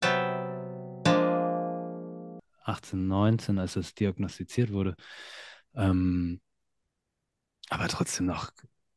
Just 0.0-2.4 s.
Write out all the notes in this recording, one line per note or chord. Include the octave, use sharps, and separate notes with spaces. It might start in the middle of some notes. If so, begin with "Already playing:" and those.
C3 F#3 B3 E5 G5 A5
F3 G#3 A#3 D4